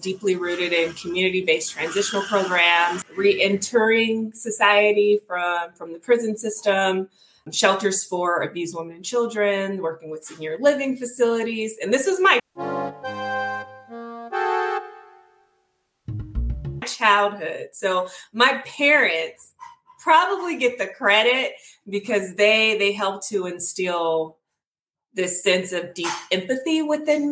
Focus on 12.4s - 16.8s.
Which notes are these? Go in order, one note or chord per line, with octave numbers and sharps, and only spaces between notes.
G2 D3 C#4 F4
G#2 C5 G5 G6
A#3
F#4 G#4 A4 G5 A5
G#2
D#4
A#1
D3
C#2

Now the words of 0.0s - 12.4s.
deeply rooted in community-based transitional programs, re-entering society from, from the prison system, shelters for abused women and children, working with senior living facilities. And this was my